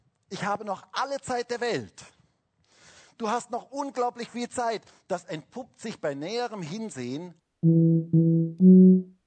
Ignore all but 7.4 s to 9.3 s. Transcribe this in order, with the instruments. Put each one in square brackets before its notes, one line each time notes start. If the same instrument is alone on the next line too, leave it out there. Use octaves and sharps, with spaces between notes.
[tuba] E3
E3
F#3